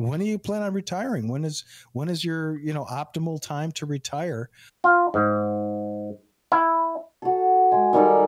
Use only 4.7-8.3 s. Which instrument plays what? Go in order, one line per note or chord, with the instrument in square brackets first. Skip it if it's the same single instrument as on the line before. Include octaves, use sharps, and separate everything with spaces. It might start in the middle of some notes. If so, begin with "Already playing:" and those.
[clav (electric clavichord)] F4
G#2
E4
[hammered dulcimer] F#4 A4
G#3
D#3 G3 A4 D5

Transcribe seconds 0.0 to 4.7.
when do you plan on retiring? When is when is your you know optimal time to retire?